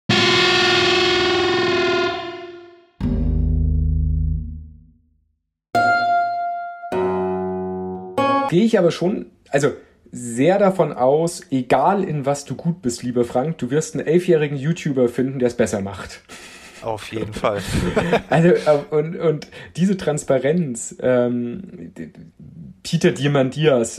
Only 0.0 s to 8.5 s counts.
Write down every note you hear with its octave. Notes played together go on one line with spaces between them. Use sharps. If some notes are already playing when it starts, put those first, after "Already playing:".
F4 F#4
G1 D#2
F5
F#2
C#4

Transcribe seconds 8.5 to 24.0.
gehe ich aber schon, also sehr davon aus, egal in was du gut bist, lieber Frank, du wirst einen elfjährigen YouTuber finden, der es besser macht. Auf jeden Fall. Also, äh, und, und diese Transparenz, ähm, Peter Diamandis,